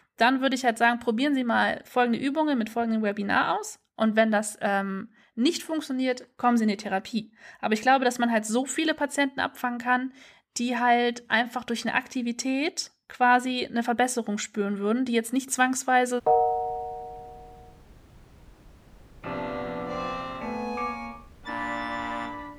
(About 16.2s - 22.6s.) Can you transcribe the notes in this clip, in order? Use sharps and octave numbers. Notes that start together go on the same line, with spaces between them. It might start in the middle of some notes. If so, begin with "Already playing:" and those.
A#4 D#5 F#5 A#5
A#1 C3 F3 B3 D4
C4 D5
A3 B3 G#5
A#3 C#5 D6
A#2 D4 B5 A6